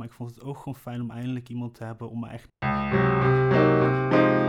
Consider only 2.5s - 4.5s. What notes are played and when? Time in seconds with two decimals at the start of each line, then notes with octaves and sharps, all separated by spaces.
2.62 C#2
2.91 C3 F#3
3.21 C3
3.51 F#3 A#3 D#4
3.81 C3
4.11 F3 G#3 C4 D#4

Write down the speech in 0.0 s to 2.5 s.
Maar ik vond het ook gewoon fijn om eindelijk iemand te hebben om me echt